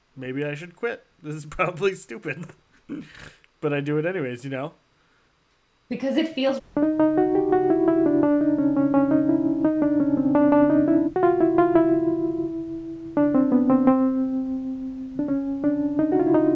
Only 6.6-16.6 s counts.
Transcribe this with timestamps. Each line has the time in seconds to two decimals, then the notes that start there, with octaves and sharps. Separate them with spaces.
6.77 D4
6.82 D#4
7.00 D#4
7.18 F#4
7.35 G4
7.52 F#4
7.70 E4
7.88 E4
8.06 D4
8.23 D4
8.41 D#4
8.58 C#4
8.76 C#4
8.94 C#4
9.11 D#4
9.29 E4
9.64 D#4
9.82 D4
10.00 C#4
10.17 C4
10.35 D4
10.52 D4
10.70 D#4
10.88 E4
11.16 F#4
11.23 F4
11.40 E4
11.58 F4
11.76 E4
13.17 D4
13.35 C4
13.52 B3
13.70 C4
13.87 C4
15.19 D4
15.28 C#4
15.64 D4
15.99 D#4
16.12 F#4
16.20 F4
16.27 E4
16.34 D#4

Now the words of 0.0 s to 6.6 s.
maybe I should quit. This is probably stupid but I do it anyways, you know? Because it feels